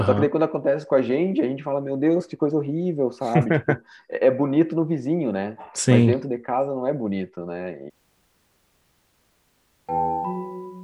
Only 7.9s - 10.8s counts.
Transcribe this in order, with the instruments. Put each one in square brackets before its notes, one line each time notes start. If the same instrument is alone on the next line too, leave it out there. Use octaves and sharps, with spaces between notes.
[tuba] E2 [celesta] B4 G5 A5
[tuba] F#3 [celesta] B5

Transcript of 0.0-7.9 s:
Só que daí quando acontece com a gente, a gente fala, meu Deus, que coisa horrível, sabe? tipo, é, é bonito no vizinho, né? Sim. Mas dentro de casa não é bonito, né?